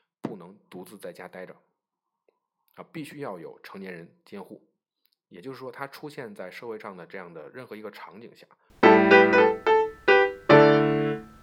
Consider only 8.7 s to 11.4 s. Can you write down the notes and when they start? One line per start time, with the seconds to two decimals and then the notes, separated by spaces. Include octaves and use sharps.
8.83 A2 G3 E4 A4
9.11 G4 B4
9.33 B4
9.38 A4
9.66 A4
10.08 G4 B4
10.49 D3 A3 E4 A4 D5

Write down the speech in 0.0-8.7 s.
不能独自在家待着啊，必须要有成年人监护。也就是说，他出现在社会上的这样的任何一个场景下，